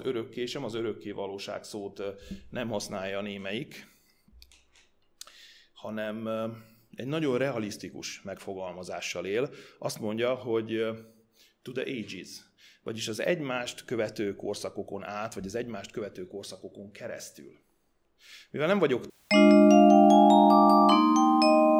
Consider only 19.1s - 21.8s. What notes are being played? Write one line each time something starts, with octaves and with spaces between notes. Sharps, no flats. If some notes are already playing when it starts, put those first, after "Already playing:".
G#3 D4 F4 D#5
D#5
F5
G5
G#5
A#5
D6
D6
A#3 D#4 C6
G5
D#5